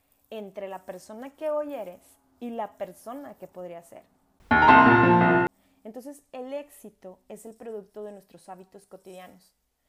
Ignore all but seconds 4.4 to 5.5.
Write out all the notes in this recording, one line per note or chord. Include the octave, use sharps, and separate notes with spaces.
D#2
A#5
C2 A5 C6
A#2
F3
C2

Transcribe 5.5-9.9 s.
Entonces el éxito es el producto de nuestros hábitos cotidianos,